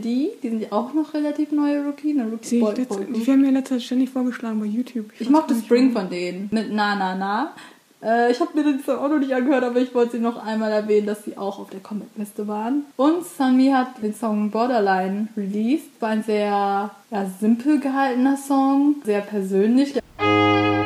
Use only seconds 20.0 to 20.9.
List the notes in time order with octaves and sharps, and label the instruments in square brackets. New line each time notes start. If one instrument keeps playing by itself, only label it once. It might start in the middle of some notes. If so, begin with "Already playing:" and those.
[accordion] G#2 [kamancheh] G#4